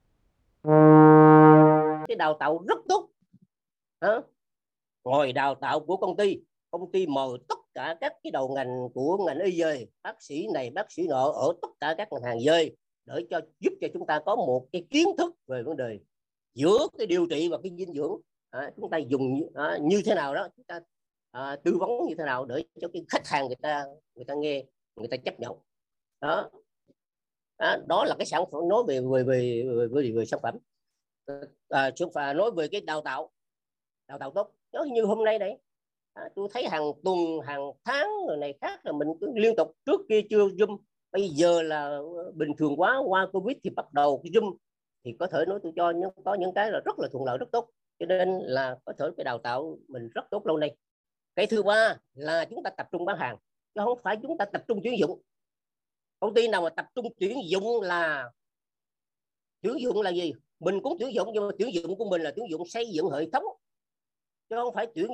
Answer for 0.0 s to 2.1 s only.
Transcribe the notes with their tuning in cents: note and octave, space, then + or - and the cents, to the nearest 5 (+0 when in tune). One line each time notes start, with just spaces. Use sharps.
D#3 -10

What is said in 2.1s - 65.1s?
cái đào tạo rất tốt. Đó. ngoài đào tạo của công ty công ty mời tất cả các cái đầu ngành của ngành y về bác sĩ này bác sĩ nọ ở tất cả các ngành hàng về để cho giúp cho chúng ta có một cái kiến thức về vấn đề giữa cái điều trị và cái dinh dưỡng à, chúng ta dùng à, như thế nào đó chúng ta à, tư vấn như thế nào để cho cái khách hàng người ta người ta nghe người ta chấp nhận. Đó. À, đó là cái sản phẩm nói về về về về, về, về sản phẩm. À, ta nói về cái đào tạo đào tạo tốt. Giống như hôm nay này à, tôi thấy hàng tuần hàng tháng rồi này khác là mình cứ liên tục trước kia chưa zoom bây giờ là ờ, bình thường quá qua covid thì bắt đầu zoom thì có thể nói tôi cho những có những cái là rất là thuận lợi rất tốt cho nên là có thể cái đào tạo mình rất tốt lâu nay. Cái thứ ba là chúng ta tập trung bán hàng chứ không phải chúng ta tập trung tuyển dụng. Công ty nào mà tập trung tuyển dụng là tuyển dụng là gì? Mình cũng tuyển dụng nhưng mà tuyển dụng của mình là tuyển dụng xây dựng hệ thống. Chứ không phải tuyển